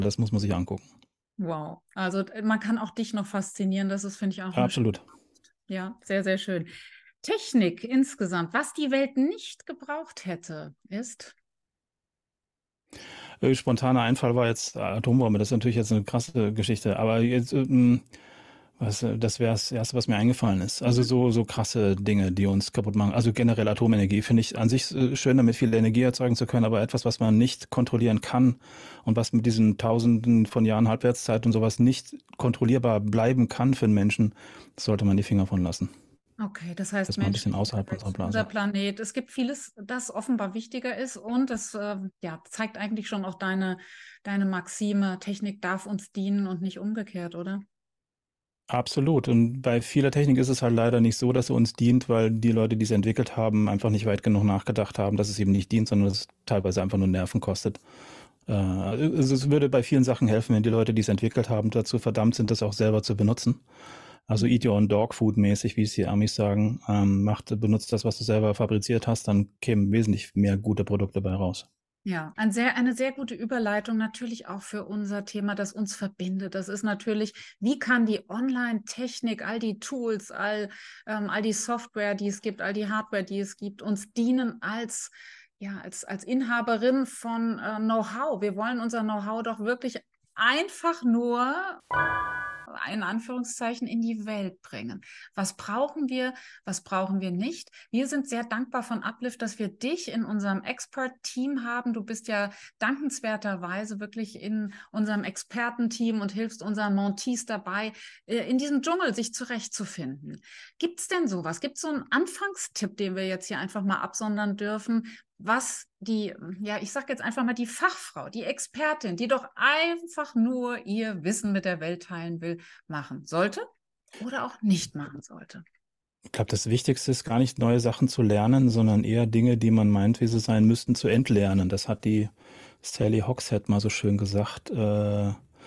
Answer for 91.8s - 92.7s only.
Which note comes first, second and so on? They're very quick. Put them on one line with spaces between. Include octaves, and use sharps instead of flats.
B5 F#6 D6 G#6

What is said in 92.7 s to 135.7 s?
in Anführungszeichen, in die Welt bringen. Was brauchen wir, was brauchen wir nicht? Wir sind sehr dankbar von Uplift, dass wir dich in unserem Expert-Team haben. Du bist ja dankenswerterweise wirklich in unserem Expertenteam und hilfst unseren Montees dabei, äh, in diesem Dschungel sich zurechtzufinden. Gibt es denn sowas? Gibt es so einen Anfangstipp, den wir jetzt hier einfach mal absondern dürfen, was die, ja, ich sage jetzt einfach mal die Fachfrau, die Expertin, die doch einfach nur ihr Wissen mit der Welt teilen will, machen sollte oder auch nicht machen sollte. Ich glaube, das Wichtigste ist gar nicht neue Sachen zu lernen, sondern eher Dinge, die man meint, wie sie sein müssten, zu entlernen. Das hat die Sally Hogshead mal so schön gesagt. Äh,